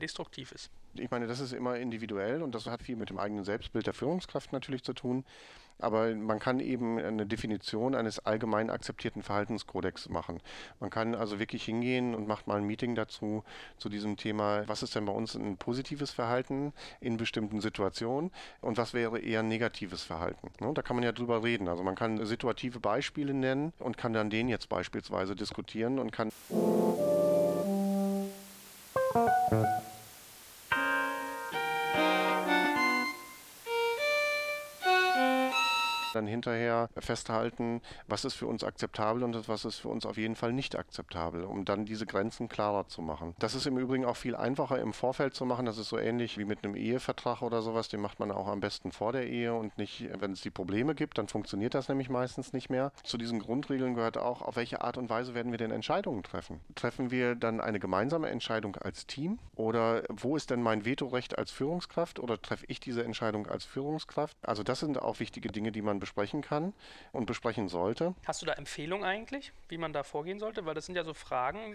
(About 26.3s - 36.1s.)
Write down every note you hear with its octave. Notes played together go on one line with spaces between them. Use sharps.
C3 F3 F#3 G#3 A3 B3
G2 C#3 F3 D5
G3
C5
A#3
F#5
A2
F#5
C#4 A#4 C5 D#5
A#4 G5
F#3 D#4 C5
D4 F4 F#5
B3 C6
A#4
D5
F#4 F#5
C4
A#5 E6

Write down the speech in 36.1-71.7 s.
dann hinterher festhalten, was ist für uns akzeptabel und was ist für uns auf jeden Fall nicht akzeptabel, um dann diese Grenzen klarer zu machen. Das ist im Übrigen auch viel einfacher im Vorfeld zu machen. Das ist so ähnlich wie mit einem Ehevertrag oder sowas. Den macht man auch am besten vor der Ehe und nicht, wenn es die Probleme gibt, dann funktioniert das nämlich meistens nicht mehr. Zu diesen Grundregeln gehört auch, auf welche Art und Weise werden wir denn Entscheidungen treffen? Treffen wir dann eine gemeinsame Entscheidung als Team? Oder wo ist denn mein Vetorecht als Führungskraft? Oder treffe ich diese Entscheidung als Führungskraft? Also das sind auch wichtige Dinge, die man besprechen kann und besprechen sollte. Hast du da Empfehlungen eigentlich, wie man da vorgehen sollte? Weil das sind ja so Fragen.